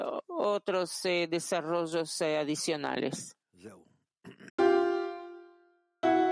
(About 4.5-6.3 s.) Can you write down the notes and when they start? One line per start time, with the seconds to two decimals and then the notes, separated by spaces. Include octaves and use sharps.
4.58 F4 G4
6.03 E4 F#4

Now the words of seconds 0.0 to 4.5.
otros eh, desarrollos eh, adicionales.